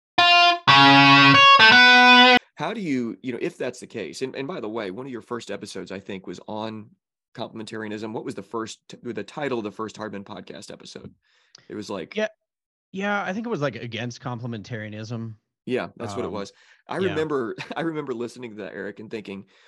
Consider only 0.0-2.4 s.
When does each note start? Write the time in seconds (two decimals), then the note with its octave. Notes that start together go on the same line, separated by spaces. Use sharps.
0.18 F4
0.68 C#3
1.34 C#5
1.60 A3
1.72 B3